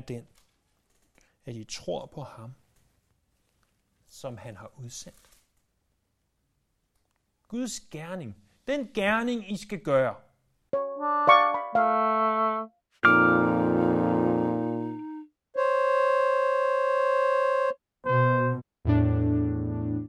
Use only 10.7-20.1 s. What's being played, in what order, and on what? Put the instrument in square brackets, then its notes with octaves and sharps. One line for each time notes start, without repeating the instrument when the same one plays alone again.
[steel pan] C#5
[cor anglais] D4
[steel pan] D5 F5 C#6
B5
[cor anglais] A3 [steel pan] F5
[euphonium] F2 [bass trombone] A#2 [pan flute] D#4 [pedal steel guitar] D6 F6
[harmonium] C5 C#5
[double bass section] B2 [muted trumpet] C5
[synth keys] E2 A2 D4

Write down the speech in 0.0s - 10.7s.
den, at I tror på ham, som han har udsendt. Guds gerning, den gerning, I skal gøre,